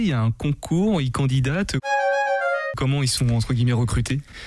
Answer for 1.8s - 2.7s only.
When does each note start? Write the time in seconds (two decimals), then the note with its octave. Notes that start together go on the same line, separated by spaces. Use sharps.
1.84 C#5 G#5
1.98 G5
2.12 G#5
2.26 G5
2.40 F5
2.53 D#5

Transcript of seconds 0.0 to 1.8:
Il y a un concours, ils candidatent.